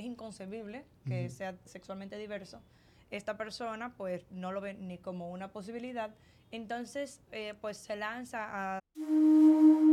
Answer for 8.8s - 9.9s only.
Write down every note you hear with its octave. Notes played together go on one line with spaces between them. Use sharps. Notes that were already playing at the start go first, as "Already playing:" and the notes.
D#4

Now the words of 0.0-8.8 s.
inconcebible que sea sexualmente diverso, esta persona pues no lo ve ni como una posibilidad, entonces eh, pues se lanza